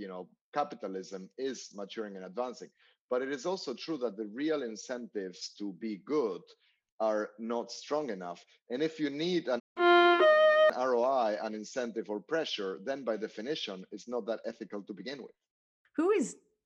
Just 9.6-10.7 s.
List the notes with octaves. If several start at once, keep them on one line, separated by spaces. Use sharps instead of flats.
F4
D#5